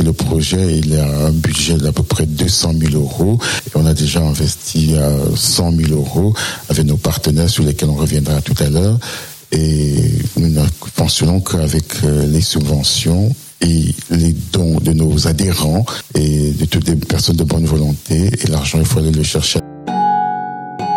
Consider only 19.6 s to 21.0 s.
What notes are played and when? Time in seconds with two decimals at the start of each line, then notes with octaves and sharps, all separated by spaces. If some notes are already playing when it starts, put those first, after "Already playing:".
Already playing: D2 D3 F3 G5
19.87 D2 C#3 F#3 A#3 F#5 G#5
20.79 C#3 F3 F#5 G#5